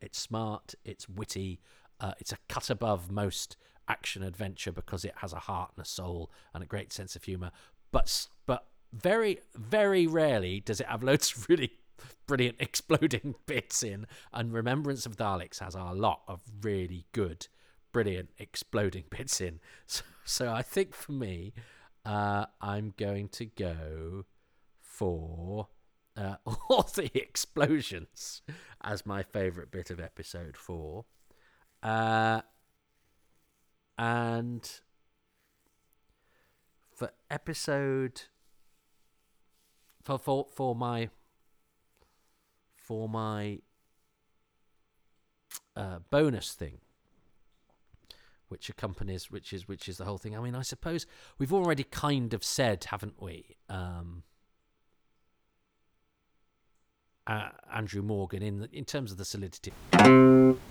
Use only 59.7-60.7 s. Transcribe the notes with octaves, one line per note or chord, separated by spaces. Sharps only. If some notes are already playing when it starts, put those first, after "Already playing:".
F2
G#2
C3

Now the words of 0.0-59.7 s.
it's smart, it's witty, uh, it's a cut above most action adventure because it has a heart and a soul and a great sense of humor. But but very very rarely does it have loads of really brilliant exploding bits in. And Remembrance of Daleks has a lot of really good, brilliant exploding bits in. So, so I think for me, uh, I'm going to go for uh, all the explosions as my favourite bit of episode four. Uh, and for episode for for for my for my uh, bonus thing which accompanies which is which is the whole thing i mean i suppose we've already kind of said haven't we um uh, Andrew Morgan in the, in terms of the solidity